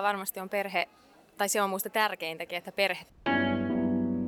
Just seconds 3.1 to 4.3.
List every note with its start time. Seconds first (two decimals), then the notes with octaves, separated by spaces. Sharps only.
3.26 G2 F#3 B3 C#4 E4
3.69 G2 F#3 B3 E4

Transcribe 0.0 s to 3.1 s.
varmasti on perhe, tai se on muista tärkeintäkin, että perhe